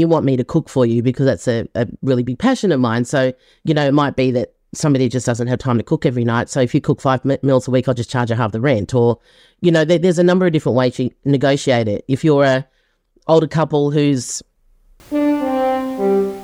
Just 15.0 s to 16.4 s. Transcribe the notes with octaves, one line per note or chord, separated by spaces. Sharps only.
D4
C4
G3